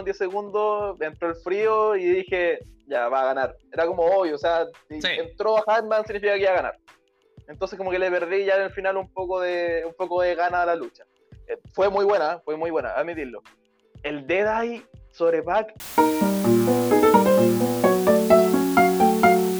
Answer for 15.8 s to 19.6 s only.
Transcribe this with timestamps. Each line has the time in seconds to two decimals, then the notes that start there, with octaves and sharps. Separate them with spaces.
15.98 D#4 A#4
16.21 G3
16.44 A#2
16.67 B3
16.91 D#4 G#4
17.03 A4
17.14 G3 A#4
17.26 C5
17.37 A#2
17.60 B3
17.83 F#3 C#5
18.07 A3 D5
18.30 F#3 E5
18.53 C#4
18.77 F#3 F5
19.00 A3 G5
19.23 F#3 F5